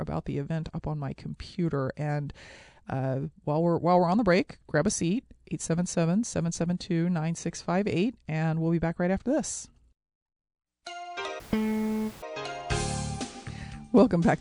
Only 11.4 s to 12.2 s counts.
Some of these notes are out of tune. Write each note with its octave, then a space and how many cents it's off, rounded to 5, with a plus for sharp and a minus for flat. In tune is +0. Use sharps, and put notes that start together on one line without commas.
A3 -25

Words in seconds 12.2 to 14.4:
Welcome back